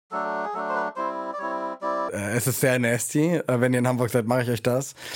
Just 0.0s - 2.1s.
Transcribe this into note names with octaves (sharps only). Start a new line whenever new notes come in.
F#3 A3 D4 A4
G#4
F#3 A3 D4 A4
C5
B4
G3 C4 E4 C5
D5
G3 C4 E4 C#5
G3 C4 E4 D5